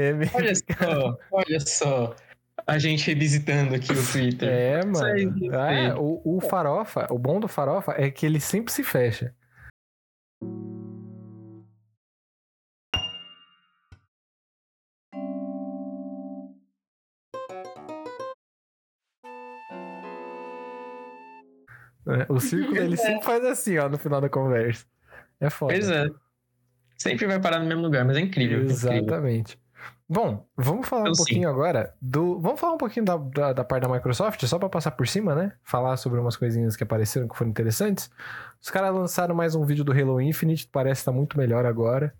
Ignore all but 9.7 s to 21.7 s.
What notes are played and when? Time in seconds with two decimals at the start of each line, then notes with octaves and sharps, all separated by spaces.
10.41 A2 F#3
12.94 F7
15.13 G3 C4 C#4 D5 E5 G5
17.34 C5
17.49 F#3
17.65 C5
17.76 D2
17.89 D#4
18.06 B4
18.19 C5
19.24 B3 A5
19.70 E3 F#3 C4 F4
20.03 B3 G#4 E5 C6